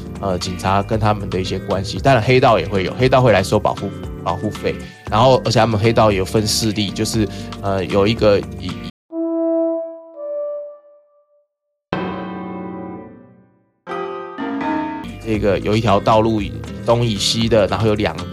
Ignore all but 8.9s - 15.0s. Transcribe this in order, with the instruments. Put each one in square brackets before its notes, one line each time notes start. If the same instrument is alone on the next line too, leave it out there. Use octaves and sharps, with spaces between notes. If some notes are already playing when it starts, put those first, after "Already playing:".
[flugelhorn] E4
D5
[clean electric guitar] B1 F#2 A2 F#3 G3 C5
[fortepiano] F3 G4 D#6
[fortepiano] A2 A#3 [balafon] C#4
[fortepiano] E2 [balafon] D#4 D#5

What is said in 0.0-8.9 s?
呃警察跟他们的一些关系。当然黑道也会有，黑道会来收保护保护费，然后而且他们黑道也有分势力，就是呃有一个以以